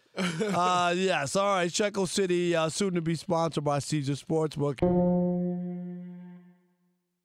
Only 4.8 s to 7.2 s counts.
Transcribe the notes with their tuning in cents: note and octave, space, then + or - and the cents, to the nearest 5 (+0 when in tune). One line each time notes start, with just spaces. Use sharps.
F3 +30